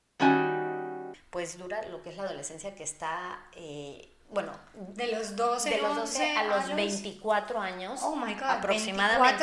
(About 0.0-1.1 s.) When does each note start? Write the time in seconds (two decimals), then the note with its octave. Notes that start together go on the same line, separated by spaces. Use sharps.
0.20 D#3 G3 C#4 D#4 F#4 G#5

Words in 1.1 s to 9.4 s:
Pues dura lo que es la adolescencia que está... Eh, bueno, de los 12, de los 12 a los 24 años. Oh my God, aproximadamente.